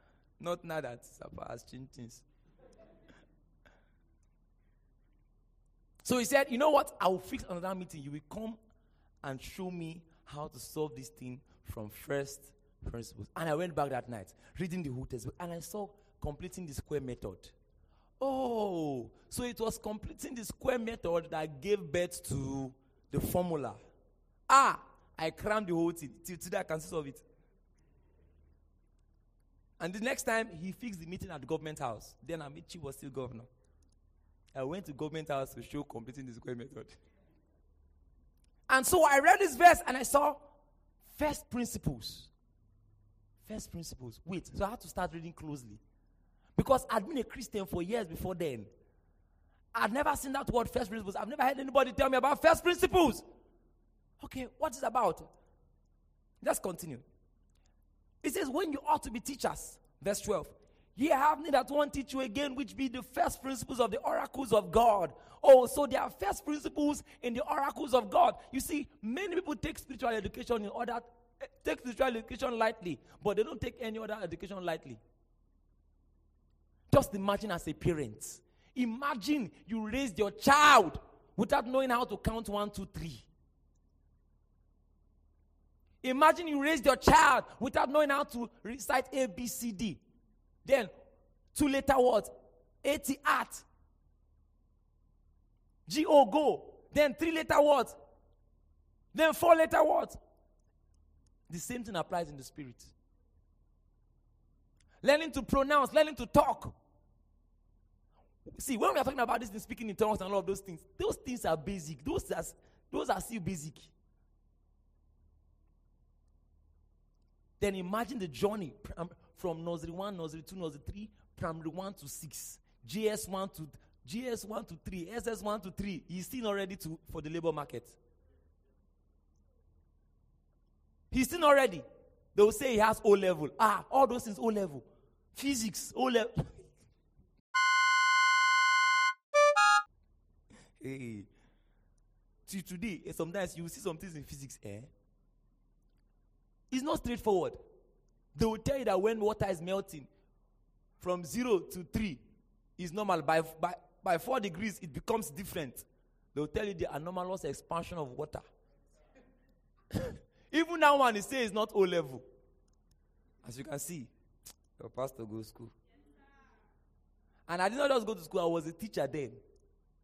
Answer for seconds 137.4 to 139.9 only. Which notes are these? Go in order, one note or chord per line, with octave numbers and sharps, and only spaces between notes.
C6 F#6
D5 D6
G#5 D#6 F6